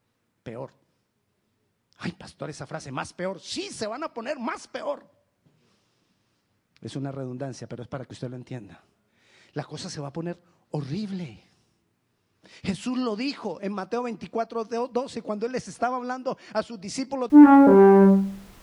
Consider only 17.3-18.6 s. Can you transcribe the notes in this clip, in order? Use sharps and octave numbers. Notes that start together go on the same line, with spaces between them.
D4
C#4
C#4
G3